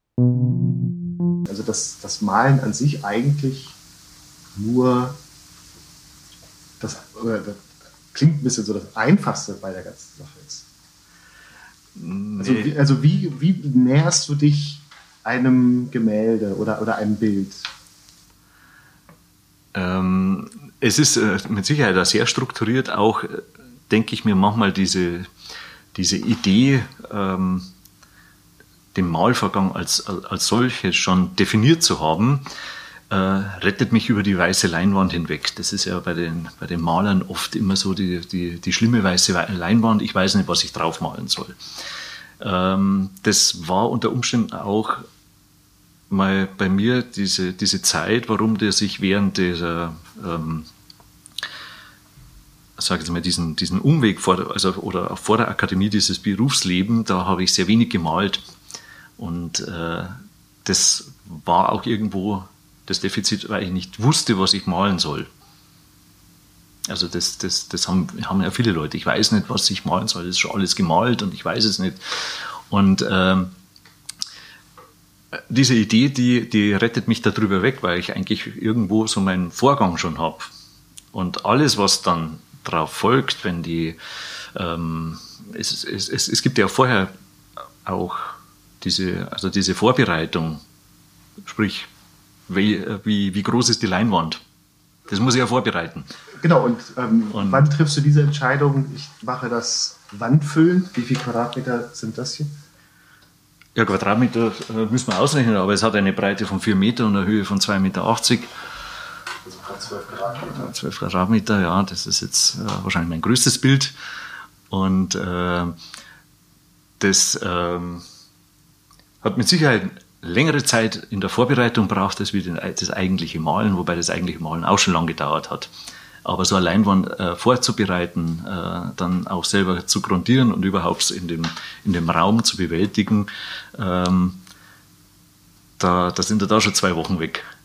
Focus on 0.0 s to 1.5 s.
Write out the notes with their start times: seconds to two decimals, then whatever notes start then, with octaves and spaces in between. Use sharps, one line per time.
0.18 B2
0.34 C#3
0.52 F3
1.20 F3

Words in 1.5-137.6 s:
Also dass das Malen an sich eigentlich nur das, das klingt ein bisschen so das Einfachste bei der ganzen Sache ist. Also, wie, also wie, wie näherst du dich einem Gemälde oder, oder einem Bild? Ähm, es ist äh, mit Sicherheit auch sehr strukturiert, auch äh, denke ich mir manchmal diese, diese Idee, ähm, den Malvorgang als, als solches schon definiert zu haben, äh, rettet mich über die weiße Leinwand hinweg. Das ist ja bei den, bei den Malern oft immer so die, die, die schlimme weiße Leinwand. Ich weiß nicht, was ich draufmalen soll. Ähm, das war unter Umständen auch mal bei mir diese, diese Zeit, warum der sich während dieser, ähm, sage ich mal, diesen, diesen Umweg vor also, oder vor der Akademie, dieses Berufsleben, da habe ich sehr wenig gemalt. Und äh, das war auch irgendwo das Defizit, weil ich nicht wusste, was ich malen soll. Also das, das, das haben, haben ja viele Leute. Ich weiß nicht, was ich malen soll. Das ist schon alles gemalt und ich weiß es nicht. Und ähm, diese Idee, die, die rettet mich darüber weg, weil ich eigentlich irgendwo so meinen Vorgang schon habe. Und alles, was dann darauf folgt, wenn die, ähm, es, es, es, es gibt ja vorher auch diese, also diese Vorbereitung, sprich, wie, wie, wie groß ist die Leinwand? Das muss ich ja vorbereiten. Genau, und, ähm, und wann triffst du diese Entscheidung? Ich mache das Wandfüllen. Wie viele Quadratmeter sind das hier? Ja, Quadratmeter äh, müssen wir ausrechnen, aber es hat eine Breite von 4 Meter und eine Höhe von 2,80 Meter. Also 12 Quadratmeter. 12 Quadratmeter, ja, das ist jetzt äh, wahrscheinlich mein größtes Bild. Und äh, das ähm, hat mit Sicherheit längere Zeit in der Vorbereitung braucht als wie das eigentliche Malen, wobei das eigentliche Malen auch schon lange gedauert hat. Aber so Leinwand äh, vorzubereiten, äh, dann auch selber zu grundieren und überhaupt in dem, in dem Raum zu bewältigen, ähm, da, da sind da schon zwei Wochen weg.